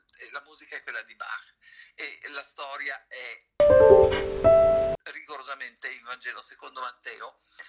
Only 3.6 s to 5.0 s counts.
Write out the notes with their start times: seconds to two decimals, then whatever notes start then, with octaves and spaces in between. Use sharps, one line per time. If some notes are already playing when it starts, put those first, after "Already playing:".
Already playing: D5
3.70 C5
3.80 A4
3.90 G4
4.44 E5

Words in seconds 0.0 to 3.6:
eh, la musica è quella di Bach e la storia è